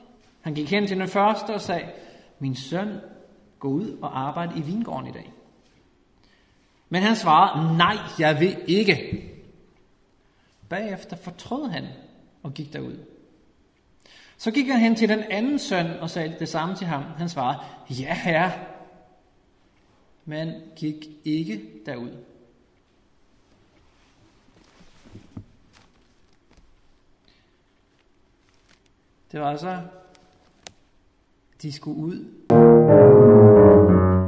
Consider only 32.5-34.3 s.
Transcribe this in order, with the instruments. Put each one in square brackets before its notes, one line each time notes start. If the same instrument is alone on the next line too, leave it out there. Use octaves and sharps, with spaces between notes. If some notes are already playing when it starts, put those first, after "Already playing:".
Already playing: [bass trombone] A#2 [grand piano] D#3
[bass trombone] G#2 [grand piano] D3
[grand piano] C#3
B2
A#2
A2
G2
F#2
F#2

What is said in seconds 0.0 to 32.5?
Han gik hen til den første og sagde, min søn, gå ud og arbejde i vingården i dag. Men han svarede, nej, jeg vil ikke. Bagefter fortrød han og gik derud. Så gik han hen til den anden søn og sagde det samme til ham. Han svarede, ja herre, men gik ikke derud. Det var altså, de skulle ud